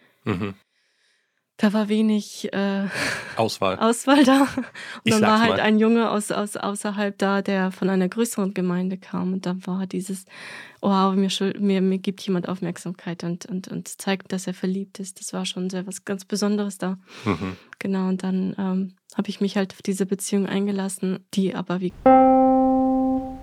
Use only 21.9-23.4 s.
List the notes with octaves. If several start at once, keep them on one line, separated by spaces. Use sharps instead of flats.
C4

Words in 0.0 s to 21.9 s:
Mhm da war wenig äh, Auswahl. Auswahl da. Und ich dann war halt mal. ein Junge aus, aus außerhalb da, der von einer größeren Gemeinde kam. Und dann war dieses, wow, mir, mir, mir gibt jemand Aufmerksamkeit und, und, und zeigt, dass er verliebt ist. Das war schon sehr was ganz Besonderes da. Mhm. Genau, und dann ähm, habe ich mich halt auf diese Beziehung eingelassen, die aber, wie